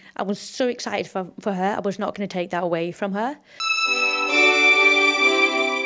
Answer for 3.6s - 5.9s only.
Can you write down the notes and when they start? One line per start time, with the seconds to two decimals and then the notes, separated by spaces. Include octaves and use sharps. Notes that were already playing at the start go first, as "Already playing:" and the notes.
Already playing: E6
3.84 B3 D4 G4
4.29 D4 F#4 A4 D6
4.74 D4 G4
5.20 C4 E4 G4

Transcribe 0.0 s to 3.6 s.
I was so excited for, for her. I was not going to take that away from her.